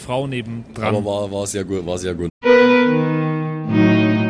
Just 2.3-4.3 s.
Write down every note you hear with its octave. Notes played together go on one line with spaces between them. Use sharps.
B3 A#4 B4
D#3
A2 F#3 D#4